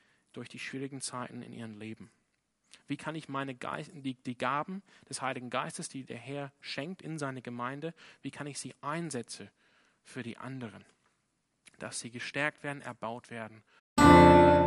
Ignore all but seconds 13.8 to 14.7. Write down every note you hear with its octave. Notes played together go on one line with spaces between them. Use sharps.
F2 C#3 D4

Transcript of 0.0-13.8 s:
durch die schwierigen Zeiten in ihrem Leben. Wie kann ich meine Geist, die, die Gaben des Heiligen Geistes, die der Herr schenkt in seine Gemeinde, wie kann ich sie einsetzen für die anderen, dass sie gestärkt werden, erbaut werden